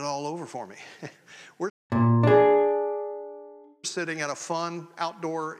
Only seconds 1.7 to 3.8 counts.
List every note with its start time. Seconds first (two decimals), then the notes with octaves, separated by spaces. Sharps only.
1.92 A#2
2.23 D4 G#4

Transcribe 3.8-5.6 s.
sitting at a fun outdoor